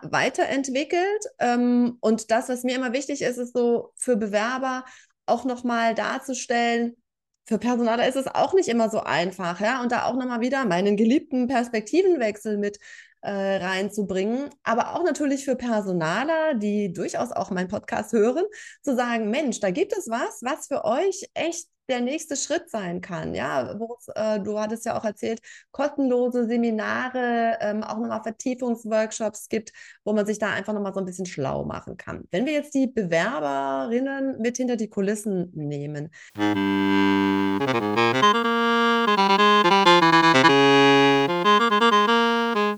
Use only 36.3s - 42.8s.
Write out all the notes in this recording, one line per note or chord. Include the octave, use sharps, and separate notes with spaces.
G#2
G2
C#3
C3
A#2
G#2
A#2
C3
G#3
A#3
A#3
G#3
G3
G3
G#3
F3
G3
F3
E3
E3
E3
C3
E3
C#3
F3
G#3
A#3
G#3
A#3
G#3
A#3
G#3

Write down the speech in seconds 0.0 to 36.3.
weiterentwickelt. Ähm, und das, was mir immer wichtig ist, ist so für Bewerber auch nochmal darzustellen, für Personaler ist es auch nicht immer so einfach, ja, und da auch nochmal wieder meinen geliebten Perspektivenwechsel mit äh, reinzubringen, aber auch natürlich für Personaler, die durchaus auch meinen Podcast hören, zu sagen, Mensch, da gibt es was, was für euch echt der nächste Schritt sein kann. Ja, äh, du hattest ja auch erzählt, kostenlose Seminare, ähm, auch nochmal Vertiefungsworkshops gibt, wo man sich da einfach nochmal so ein bisschen schlau machen kann. Wenn wir jetzt die Bewerberinnen mit hinter die Kulissen nehmen,